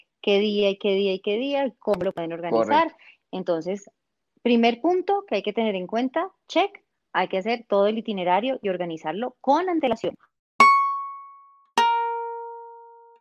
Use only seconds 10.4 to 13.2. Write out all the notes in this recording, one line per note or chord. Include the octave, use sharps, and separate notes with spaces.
C#6
A#4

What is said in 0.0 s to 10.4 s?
qué día y qué día y qué día, cómo lo pueden organizar. Entonces, primer punto que hay que tener en cuenta, check, hay que hacer todo el itinerario y organizarlo con antelación